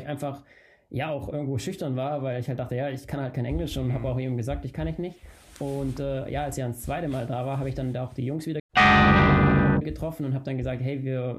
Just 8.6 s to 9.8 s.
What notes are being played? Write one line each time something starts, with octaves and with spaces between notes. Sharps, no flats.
F#1 D2 G#3 D4 G4 D#5 F#5
C#3 G3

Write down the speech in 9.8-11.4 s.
getroffen und habe dann gesagt, hey, wir